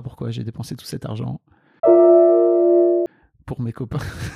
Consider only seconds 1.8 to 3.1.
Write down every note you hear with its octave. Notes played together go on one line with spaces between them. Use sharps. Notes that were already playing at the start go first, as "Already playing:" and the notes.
F4 A#4 D5 E5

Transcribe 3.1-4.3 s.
pour mes copains.